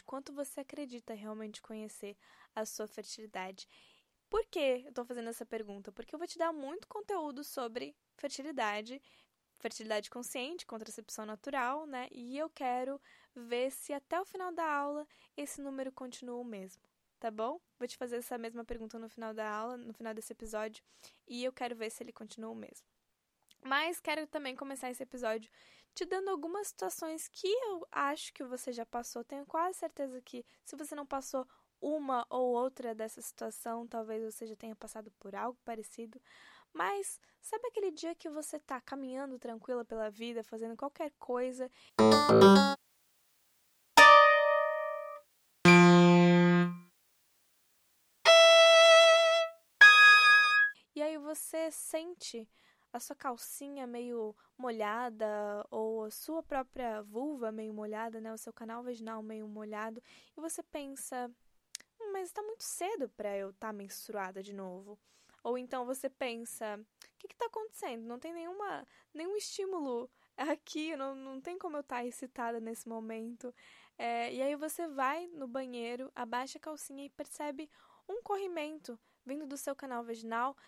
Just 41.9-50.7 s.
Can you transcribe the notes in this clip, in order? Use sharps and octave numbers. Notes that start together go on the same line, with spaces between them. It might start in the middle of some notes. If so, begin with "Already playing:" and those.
A2
D4
A1
G3
C#4
D5 D#5 A#5
F3 D7
E5
D#6 G#6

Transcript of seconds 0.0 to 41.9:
Quanto você acredita realmente conhecer a sua fertilidade? Por que eu tô fazendo essa pergunta? Porque eu vou te dar muito conteúdo sobre fertilidade, fertilidade consciente, contracepção natural, né? E eu quero ver se até o final da aula esse número continua o mesmo, tá bom? Vou te fazer essa mesma pergunta no final da aula, no final desse episódio, e eu quero ver se ele continua o mesmo. Mas quero também começar esse episódio te dando algumas situações que eu acho que você já passou. Tenho quase certeza que se você não passou uma ou outra dessa situação, talvez você já tenha passado por algo parecido. Mas sabe aquele dia que você tá caminhando tranquila pela vida, fazendo qualquer coisa,